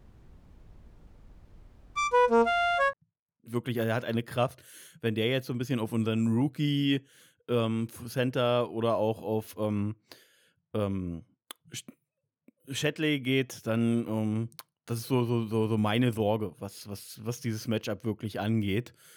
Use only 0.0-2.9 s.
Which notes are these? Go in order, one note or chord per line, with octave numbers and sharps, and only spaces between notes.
D6
B4
A#3
F5
C#5